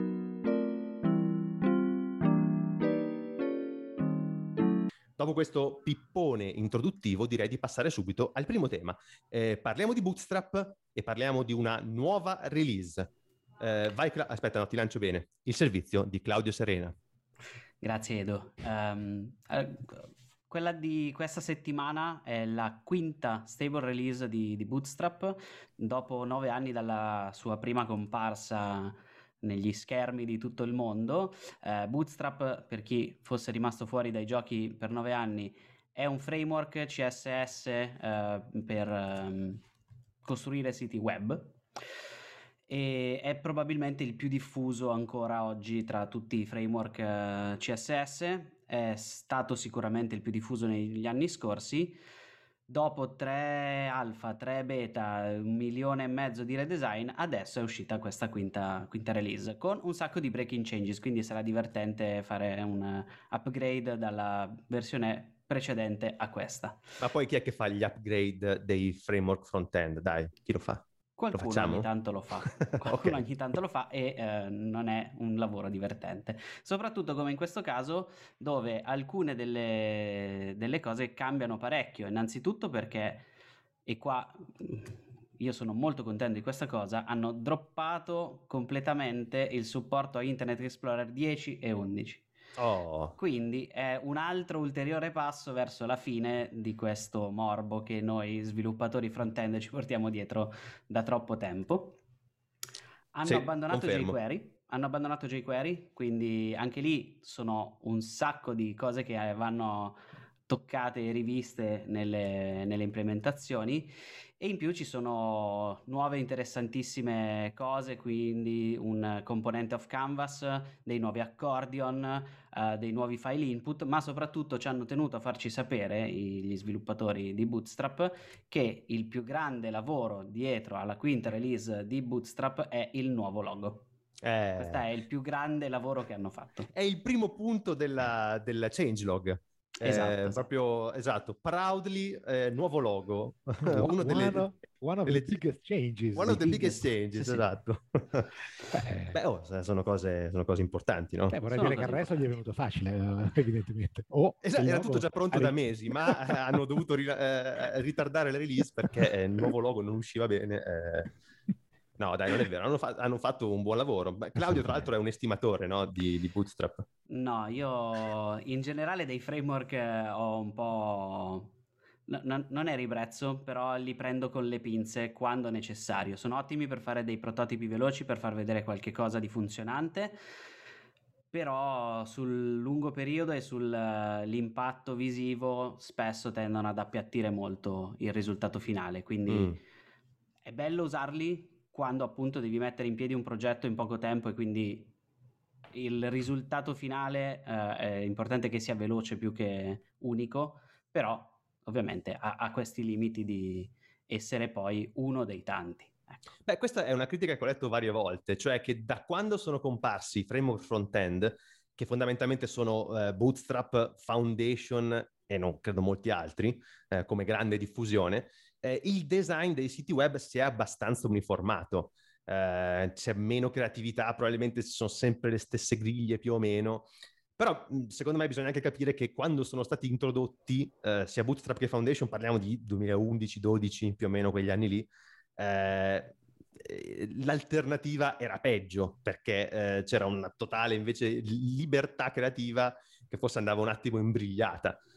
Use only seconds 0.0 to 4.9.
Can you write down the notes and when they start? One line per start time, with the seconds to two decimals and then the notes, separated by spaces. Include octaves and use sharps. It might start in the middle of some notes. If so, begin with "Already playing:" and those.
Already playing: F#3 B3 D#4 F#4 A#4
0.44 A3 C4 F4 A#4 D5
1.03 E3 G3 C4 E4
1.62 G3 C4 F4
2.21 E3 G3 A#3 D4
2.80 A#3 D#4 G4 B4 D5
3.39 C#4 F4 A4 C#5
3.98 D#3 G3 C4 D#4
4.57 F#3 A3 C#4 E4 A4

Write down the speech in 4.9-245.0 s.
dopo questo pippone introduttivo, direi di passare subito al primo tema. Eh, parliamo di Bootstrap e parliamo di una nuova release. Eh, vai, aspetta, no, ti lancio bene. Il servizio di Claudio Serena. Grazie Edo. Eh, quella di questa settimana è la quinta stable release di, di Bootstrap, dopo nove anni dalla sua prima comparsa negli schermi di tutto il mondo. Eh, Bootstrap, per chi fosse rimasto fuori dai giochi per nove anni, è un framework CSS eh, per ehm, costruire siti web e è probabilmente il più diffuso ancora oggi tra tutti i framework eh, CSS, è stato sicuramente il più diffuso negli anni scorsi. Dopo tre alfa, tre beta, un milione e mezzo di redesign, adesso è uscita questa quinta, quinta release con un sacco di breaking changes, quindi sarà divertente fare un upgrade dalla versione precedente a questa. Ma poi chi è che fa gli upgrade dei framework front-end? Dai, chi lo fa? Qualcuno ogni tanto lo fa, qualcuno Ok. ogni tanto lo fa e eh, non è un lavoro divertente. Soprattutto come in questo caso dove alcune delle, delle cose cambiano parecchio. Innanzitutto perché, e qua mm, io sono molto contento di questa cosa, hanno droppato completamente il supporto a Internet Explorer 10 e 11. Oh, Quindi è un altro ulteriore passo verso la fine di questo morbo che noi sviluppatori front-end ci portiamo dietro da troppo tempo. Hanno Sì, abbandonato confermo. jQuery, hanno abbandonato jQuery, quindi anche lì sono un sacco di cose che vanno toccate e riviste nelle, nelle implementazioni e in più ci sono nuove interessantissime cose, quindi un componente of canvas, dei nuovi accordion, eh, dei nuovi file input, ma soprattutto ci hanno tenuto a farci sapere i- gli sviluppatori di Bootstrap che il più grande lavoro dietro alla quinta release di Bootstrap è il nuovo logo. eh, Questo è il più grande lavoro che hanno fatto. è il primo punto della, del changelog. Eh, Esatto, esatto. Proprio, esatto, proudly, eh, nuovo logo. Uno delle, one, of, one of delle- the biggest changes. one of the Sì, biggest changes, sì, sì. esatto. Beh, Beh, oh, sono cose, sono cose importanti, no? beh, vorrei sono dire che il resto gli è venuto facile, eh, evidentemente. O Esatto, era tutto già pronto da mesi, ma eh, hanno dovuto ri- eh, ritardare la release perché eh, il nuovo logo non usciva bene. Eh. No, dai, non è vero, hanno, fa- hanno fatto un buon lavoro. Claudio, tra l'altro, è un estimatore no, di, di, Bootstrap. No, io in generale dei framework eh, ho un po'... No, non è ribrezzo, però li prendo con le pinze quando necessario. Sono ottimi per fare dei prototipi veloci, per far vedere qualche cosa di funzionante, però sul lungo periodo e sull'impatto visivo spesso tendono ad appiattire molto il risultato finale. Quindi mm. è bello usarli quando appunto devi mettere in piedi un progetto in poco tempo e quindi il risultato finale eh, è importante che sia veloce più che unico, però ovviamente ha, ha questi limiti di essere poi uno dei tanti. Ecco. Beh, questa è una critica che ho letto varie volte, cioè che da quando sono comparsi i framework front-end, che fondamentalmente sono eh, Bootstrap, Foundation e non credo molti altri, eh, come grande diffusione, eh, il design dei siti web si è abbastanza uniformato. Eh, c'è meno creatività, probabilmente sono sempre le stesse griglie più o meno. Però secondo me bisogna anche capire che quando sono stati introdotti eh, sia Bootstrap che Foundation, parliamo di 2011-12 più o meno quegli anni lì, eh, l'alternativa era peggio perché eh, c'era una totale invece libertà creativa che forse andava un attimo imbrigliata.